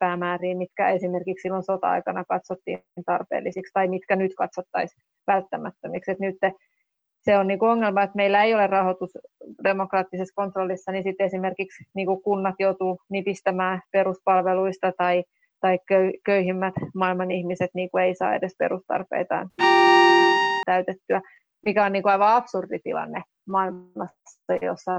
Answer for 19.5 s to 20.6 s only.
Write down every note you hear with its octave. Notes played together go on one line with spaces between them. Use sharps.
F4 G4 A#5